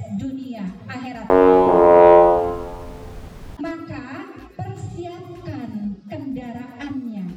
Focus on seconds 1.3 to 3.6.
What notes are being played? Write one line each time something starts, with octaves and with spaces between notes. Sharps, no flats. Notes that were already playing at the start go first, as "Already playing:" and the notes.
Already playing: F#2
F2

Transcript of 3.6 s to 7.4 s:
Maka persiapkan kendaraannya.